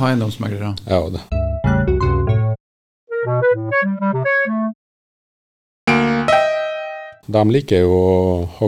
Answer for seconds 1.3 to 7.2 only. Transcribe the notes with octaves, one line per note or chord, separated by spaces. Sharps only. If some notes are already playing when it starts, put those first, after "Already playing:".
C#2 G2 E5
A1 E2 C#3 G3 A3 F#6
C2 F2 F#4
C#2 F#2 C3 F#4 C6
A2 C#5
A#4
B2
B4
A2
C#5
G3
G3
C3
C#5
A3
D2 A#3 D7
D#5 E5 G5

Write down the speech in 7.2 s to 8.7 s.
de liker jo å ha